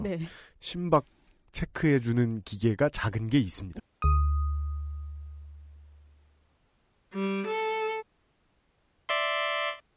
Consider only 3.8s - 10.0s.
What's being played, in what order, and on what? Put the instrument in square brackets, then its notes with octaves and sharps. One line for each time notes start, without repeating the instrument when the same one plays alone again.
[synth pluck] D2 D#6
[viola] G3
A4
[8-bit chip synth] D5 E5 C6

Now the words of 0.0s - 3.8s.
네. 심박 체크해주는 기계가 작은 게 있습니다.